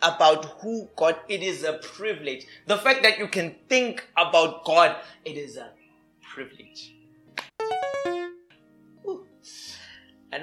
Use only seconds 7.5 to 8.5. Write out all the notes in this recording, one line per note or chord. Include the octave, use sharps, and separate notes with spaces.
A4
F#5
C#5
C#5
F4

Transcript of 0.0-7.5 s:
about who God, it is a privilege. The fact that you can think about God, it is a privilege.